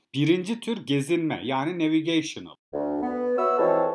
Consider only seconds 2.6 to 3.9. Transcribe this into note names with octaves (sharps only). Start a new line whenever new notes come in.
D2
B3
F#4 B4 C#5 E5 E6
E3 F3 G#3 C4 A4 C#5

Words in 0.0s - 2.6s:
Birinci tür gezinme yani navigational.